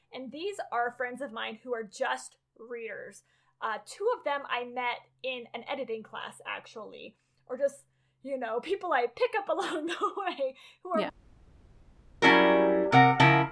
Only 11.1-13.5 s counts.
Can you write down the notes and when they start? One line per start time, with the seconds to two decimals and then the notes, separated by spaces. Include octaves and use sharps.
12.22 F#3 G3 C#4 E4 G#4 A#4
12.92 C3 A#4 F#5
13.20 C#3 F3 E4 A#4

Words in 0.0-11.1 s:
And these are friends of mine who are just readers. Uh, two of them I met in an editing class, actually, or just you know, people I pick up along the way who are yeah.